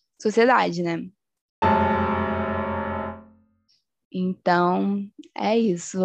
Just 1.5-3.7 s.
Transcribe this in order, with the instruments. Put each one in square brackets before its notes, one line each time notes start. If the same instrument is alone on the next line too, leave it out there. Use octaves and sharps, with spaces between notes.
[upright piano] F1 F#2 G#3 A5